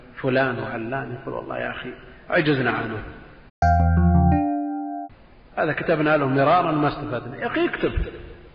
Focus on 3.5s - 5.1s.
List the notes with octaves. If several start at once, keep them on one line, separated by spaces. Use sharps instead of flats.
E2 F5 G5
E2
F3
C#3
D4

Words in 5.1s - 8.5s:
هذا كتبنا له مرارا ما استفدنا. يا أخي اكتب.